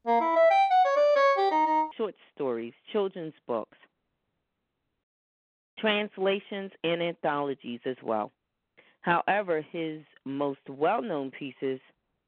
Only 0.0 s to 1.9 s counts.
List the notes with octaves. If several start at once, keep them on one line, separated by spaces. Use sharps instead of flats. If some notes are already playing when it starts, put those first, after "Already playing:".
A#3
E4
E5
G5
F#5
C#5
D5
C#5
G4
D#4
D#4